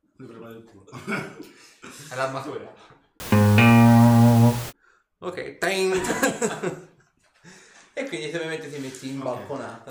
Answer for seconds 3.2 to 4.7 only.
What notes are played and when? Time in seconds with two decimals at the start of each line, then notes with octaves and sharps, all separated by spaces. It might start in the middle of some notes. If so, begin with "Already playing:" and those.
3.32 G#2
3.58 A#2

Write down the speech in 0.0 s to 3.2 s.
Mi preparo il culo. È l'armatura.